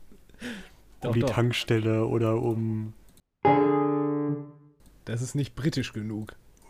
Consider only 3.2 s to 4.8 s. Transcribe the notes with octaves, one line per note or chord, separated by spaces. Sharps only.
D3 G#4